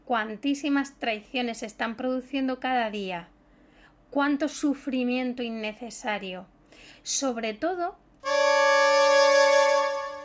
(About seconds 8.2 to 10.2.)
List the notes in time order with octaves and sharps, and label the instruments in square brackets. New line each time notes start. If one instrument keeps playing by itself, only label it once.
[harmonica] D4 C#5 D5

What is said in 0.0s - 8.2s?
Cuantísimas traiciones se están produciendo cada día. Cuánto sufrimiento innecesario. Sobre todo